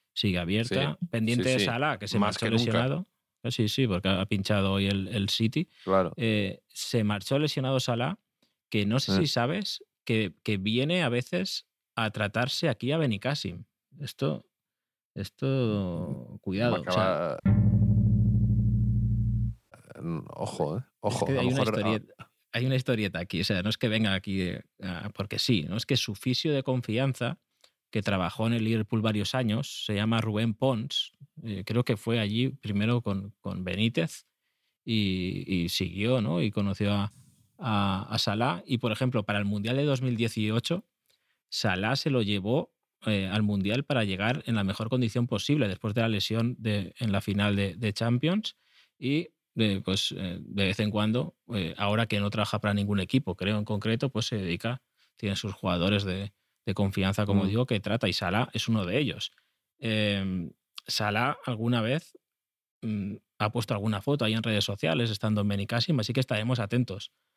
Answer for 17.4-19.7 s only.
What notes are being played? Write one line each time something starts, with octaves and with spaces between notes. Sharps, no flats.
A#1 G#2 G3